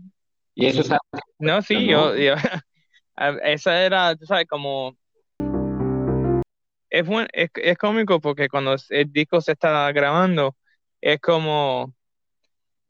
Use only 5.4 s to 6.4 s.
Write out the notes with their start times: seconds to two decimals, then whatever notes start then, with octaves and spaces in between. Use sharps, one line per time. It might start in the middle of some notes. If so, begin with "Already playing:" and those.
Already playing: C2 D4
5.53 C2
5.80 C3
6.07 C2
6.24 F4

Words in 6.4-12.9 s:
es, buen, es, es cómico porque cuando el disco se está grabando, es como,